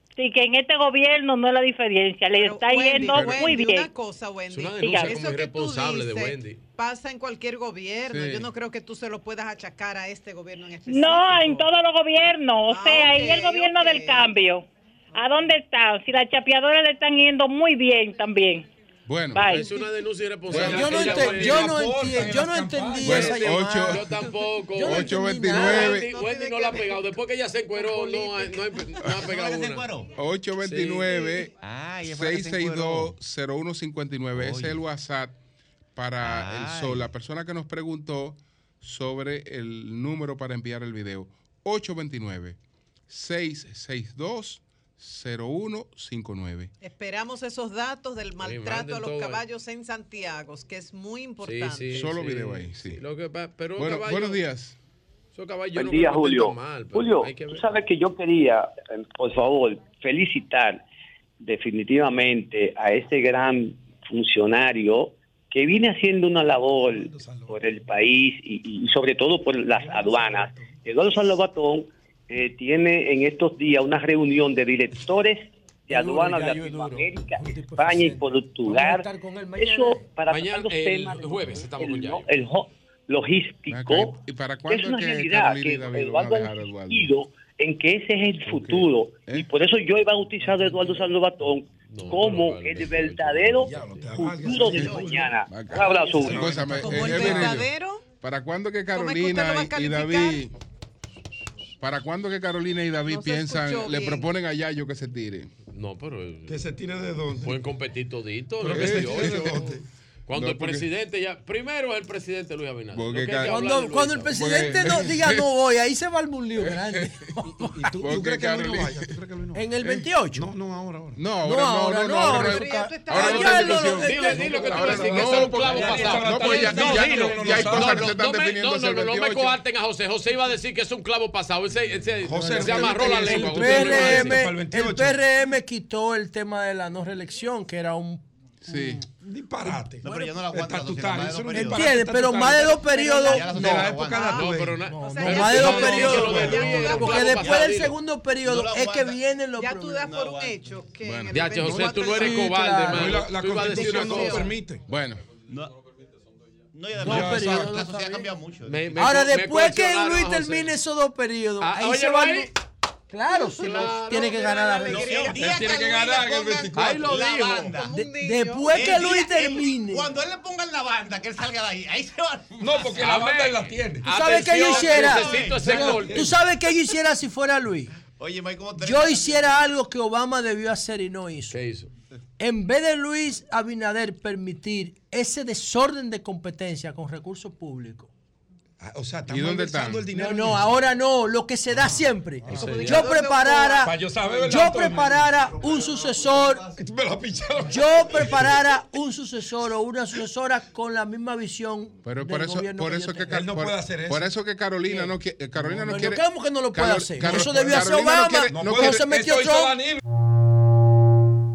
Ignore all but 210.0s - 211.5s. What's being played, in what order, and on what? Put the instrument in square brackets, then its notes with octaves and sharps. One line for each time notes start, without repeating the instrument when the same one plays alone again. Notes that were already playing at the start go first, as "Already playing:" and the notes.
[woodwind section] A#2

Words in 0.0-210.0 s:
Así que en este gobierno no es la diferencia, le está Wendy, yendo Wendy, muy bien. Una cosa, Wendy. Es una denuncia como irresponsable de dices Wendy. Pasa en cualquier gobierno. Sí. Yo no creo que tú se lo puedas achacar a este gobierno en específico. No, en todos los gobiernos. O Ah, sea, ok, ahí el gobierno del cambio. ¿A dónde están? Si las chapeadoras le están yendo muy bien también. Bueno, Bye. Es una denuncia irresponsable. Yo no fue- yo no enti- yo no entendí Bueno, esa llamada. ocho- Yo tampoco. Yo no entendí nada. Wendy, Wendy no la ha pegado. Después que ella se encueró, no, ha- no, ha- no ha pegado una. 829 Ay, ella fue la que se encueró. 662-0159. Ese es el WhatsApp para Ay. el Sol. La persona que nos preguntó sobre el número para enviar el video. 829-662-0159. Esperamos esos datos del maltrato a los ahí. caballos en Santiago, que es muy importante. Solo video ahí, sí. Lo que pa- pero Bueno, caballo- buenos días. Buen día, Julio. mal, Julio, tú sabes que yo quería, eh, por favor, felicitar definitivamente a ese gran funcionario que viene haciendo una labor por el país y, y sobre todo por las aduanas. Eduardo Salvatón eh, tiene en estos días una reunión de directores de aduanas de Latinoamérica, España y Portugal. Eso para Mañana, los el temas jueves estamos el, con el logístico. ¿Y para Es una que realidad que Eduardo ha en que ese es el futuro. Y por eso yo he bautizado a Eduardo Salvatón como el verdadero futuro del mañana. Un abrazo. Escúchame, Como el eh, Evelio, verdadero. ¿Para cuándo que ¿Cómo es que usted lo va a Carolina y? David... ¿Para cuándo que Carolina y David No piensan, le proponen a Yayo que se tire? No, pero. Que se tire de dónde. Pueden competir todito. Pero en que el se 28. tire de dónde. Cuando No, el porque- presidente ya. Primero es el presidente Luis Abinader. Porque ca- Cuando, Luis cuando el presidente no diga no voy, ahí se va el lío grande. ¿Tú, tú crees que Luis no vaya? ¿Tú crees que Luis no En el 28. No, no, ahora, ahora. No, No, ahora, no, ahora. no, ahora no Allá hay lo- discusión. lo- Dile, dile lo que tú Ahora vas a decir, no, que eso es un clavo pasado. no, ya- dilo. hay No, cosas que no, se están definiendo No, no, no, no me 28. coarten a José. José iba a decir que es un clavo pasado. José, se amarró la lengua. El PRM quitó el tema de la no reelección, que era un Sí. Disparate. No, pero yo no la aguanto. Estatutario, eso no de periodos. Pero más de dos periodos. Ya la No, época de. No, pero no, más de dos no, no, que periodos. de Porque después del segundo periodo No es que vienen los Ya tú das por un hecho que Ya, José, tú 24 no eres cobarde, hermano. La, constitución no lo permite. Bueno, No, no, y además periodos, la sociedad cambia mucho. Me- me- Ahora, me después que Luis termine esos dos periodos, Ah, ahí oye, se va. Claro, si Claro, tiene que ganar la reelección. El día tiene que ganar el pongan 24. Ahí lo la dijo. después que Luis termine. Cuando él le pongan la banda, que él salga de ahí, ahí se va. No, porque la banda él la tiene. ¿Tú sabes qué yo hiciera? ¿Tú sabes qué yo hiciera si fuera Luis? Oye, Mike, ¿cómo te Yo hiciera algo que Obama debió hacer y no hizo. ¿Qué hizo? En vez de Luis Abinader permitir ese desorden de competencia con recursos públicos. Ah, O sea, ¿Y dónde están? el dinero. No, no, ahora no, lo que se da siempre. señor. Yo preparara, Para yo preparara un sucesor, yo preparara un sucesor o una sucesora con la misma visión pero del por eso, por que eso que. Él no por, puede hacer eso. por eso que Carolina no quiere, Carolina no, No, quiere. ¿Cómo que no lo puede Carol- hacer? Carol- Eso debió hacer no Obama. no se metió Trump.